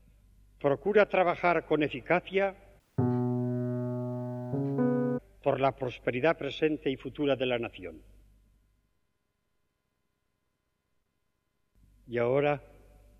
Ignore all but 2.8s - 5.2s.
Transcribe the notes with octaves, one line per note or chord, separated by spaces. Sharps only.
B2
C#3
B3